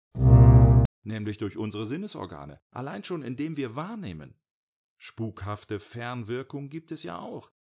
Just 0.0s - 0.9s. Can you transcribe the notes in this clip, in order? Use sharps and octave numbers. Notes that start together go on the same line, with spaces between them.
C2 A#2